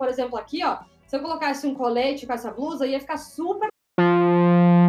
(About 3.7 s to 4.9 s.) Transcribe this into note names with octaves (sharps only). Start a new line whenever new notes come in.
F3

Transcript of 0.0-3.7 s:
Por exemplo, aqui, ó, se eu colocasse um colete com essa blusa, ia ficar super